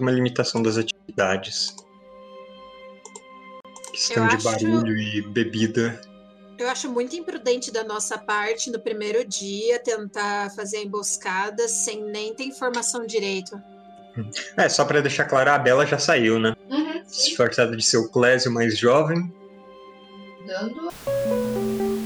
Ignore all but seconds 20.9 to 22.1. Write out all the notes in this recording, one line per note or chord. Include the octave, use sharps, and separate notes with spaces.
B2 C#5
A3
B4
B2
G4
A3
A3 G4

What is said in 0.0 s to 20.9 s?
uma limitação das atividades. Questão Eu de acho- barulho e bebida. Eu acho muito imprudente da nossa parte, no primeiro dia, tentar fazer a emboscada sem nem ter informação direito. É, só pra deixar claro, a Bela já saiu, né? Uhum. Disfarçada de ser o Clésio mais jovem. Dando